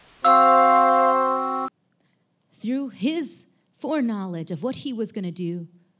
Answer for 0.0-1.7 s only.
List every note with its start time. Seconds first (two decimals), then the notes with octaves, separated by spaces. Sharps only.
0.25 C4 F#4 C5 F5 E6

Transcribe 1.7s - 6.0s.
through His foreknowledge of what He was going to do